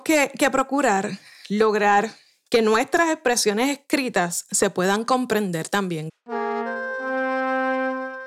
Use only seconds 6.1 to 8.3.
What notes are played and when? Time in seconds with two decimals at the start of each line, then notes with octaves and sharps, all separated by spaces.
6.29 A#3 G#4 A#4
6.65 C5
7.01 C4